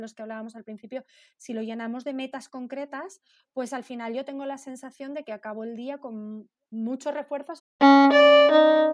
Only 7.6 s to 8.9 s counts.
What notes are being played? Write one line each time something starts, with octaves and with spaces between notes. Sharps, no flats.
C#4
D5
D#4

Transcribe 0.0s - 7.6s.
los que hablábamos al principio, si lo llenamos de metas concretas, pues al final yo tengo la sensación de que acabo el día con muchos refuerzos